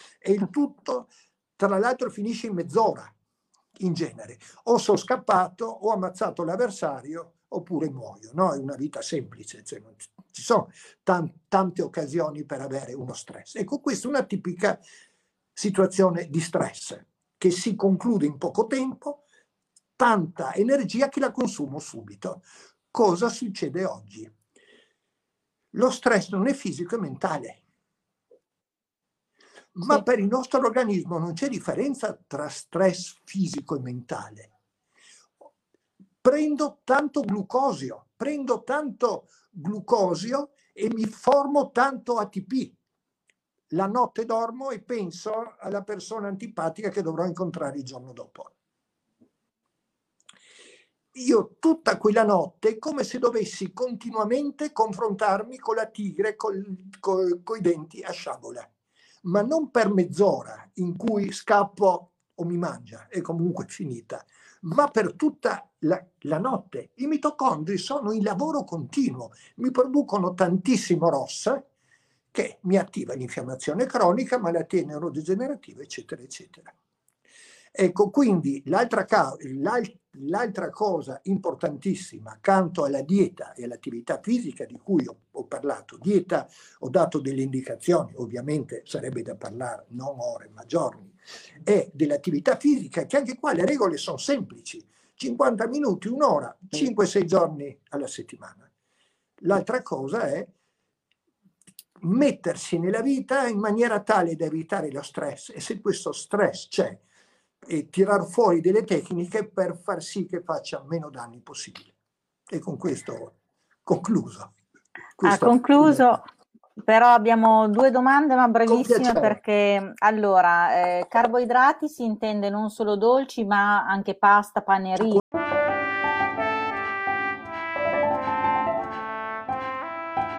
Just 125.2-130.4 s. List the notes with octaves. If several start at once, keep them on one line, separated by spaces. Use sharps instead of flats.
D4 E4
D5
G4 G5
A5
G5
A4 E5
G4
G5
E4
D5
E5
D5
A5
C4 G5
A5
A5
G5
E5
A3 G5
C4 G5
E4
G5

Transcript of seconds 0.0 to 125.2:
E il tutto, tra l'altro, finisce in mezz'ora, in genere. O sono scappato, ho ammazzato l'avversario, oppure muoio. No? È una vita semplice, cioè non ci sono tan- tante occasioni per avere uno stress. Ecco, questa è una tipica situazione di stress che si conclude in poco tempo, tanta energia che la consumo subito. Cosa succede oggi? Lo stress non è fisico, è mentale. Ma sì. per il nostro organismo non c'è differenza tra stress fisico e mentale. prendo tanto glucosio, prendo tanto glucosio e mi formo tanto ATP. La notte dormo e penso alla persona antipatica che dovrò incontrare il giorno dopo. Io tutta quella notte come se dovessi continuamente confrontarmi con la tigre con i denti a sciabola, ma non per mezz'ora in cui scappo o mi mangia, è comunque finita, ma per tutta la, la, notte. I mitocondri sono in lavoro continuo, mi producono tantissimo rossa che mi attiva l'infiammazione cronica, malattie neurodegenerative, eccetera, eccetera. Ecco, quindi l'altra, l'altra, cosa importantissima accanto alla dieta e all'attività fisica di cui ho, ho, parlato, dieta ho dato delle indicazioni, ovviamente sarebbe da parlare non ore ma giorni, è dell'attività fisica che anche qua le regole sono semplici, 50 minuti, un'ora, 5-6 giorni alla settimana. L'altra cosa è mettersi nella vita in maniera tale da evitare lo stress e se questo stress c'è, e tirar fuori delle tecniche per far sì che faccia meno danni possibili. E con questo concluso. Questo ha concluso, però abbiamo due domande, ma brevissime perché allora, eh, carboidrati si intende non solo dolci, ma anche pasta, pane e riso?